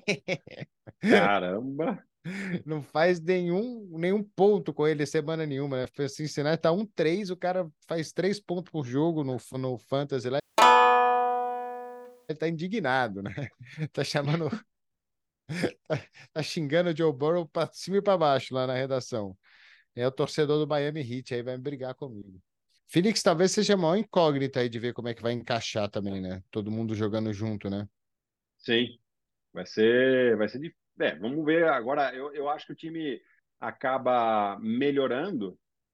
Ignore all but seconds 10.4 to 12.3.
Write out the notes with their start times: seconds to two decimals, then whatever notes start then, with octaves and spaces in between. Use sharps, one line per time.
10.58 A3 B3